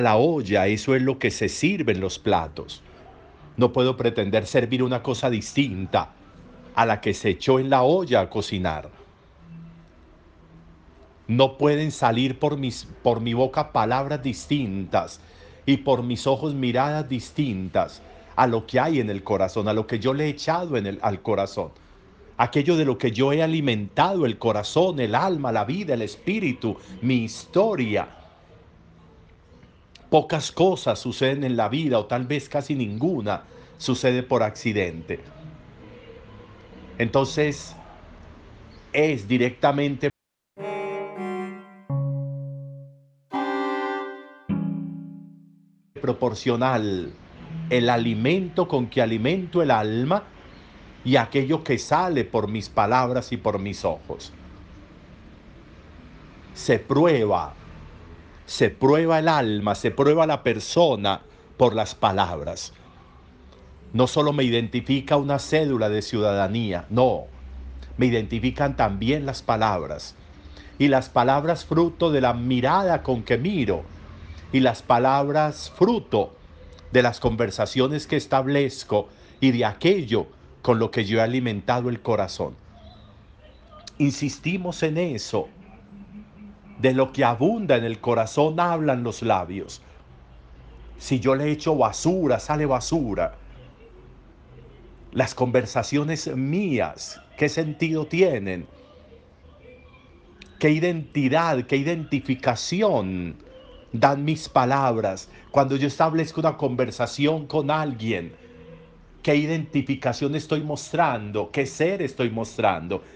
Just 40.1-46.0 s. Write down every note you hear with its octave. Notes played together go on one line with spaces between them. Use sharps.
D#3 G3 G#3
G3 F#4 C6
C#3
C#4 D4 G4 C5 G#5
E3 G3 C4 C#4